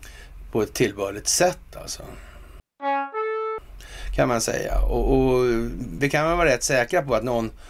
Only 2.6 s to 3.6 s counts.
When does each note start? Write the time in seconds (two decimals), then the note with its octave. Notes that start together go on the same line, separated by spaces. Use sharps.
2.82 C#4
3.13 A4